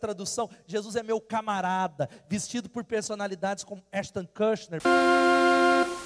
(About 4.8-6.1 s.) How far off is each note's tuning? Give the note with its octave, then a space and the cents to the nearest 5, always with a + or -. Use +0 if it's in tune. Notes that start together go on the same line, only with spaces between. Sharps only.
C4 +25 F4 +0